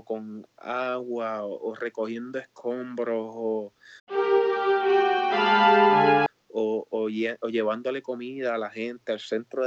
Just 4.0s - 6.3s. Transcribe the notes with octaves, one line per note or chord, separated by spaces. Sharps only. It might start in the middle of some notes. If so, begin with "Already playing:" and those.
G4 A#4
G4
F#4 G5
G#3 G4 G#4 F5 A5 B5
D3 G#5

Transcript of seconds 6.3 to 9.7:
o, o, llevándole comida a la gente al centro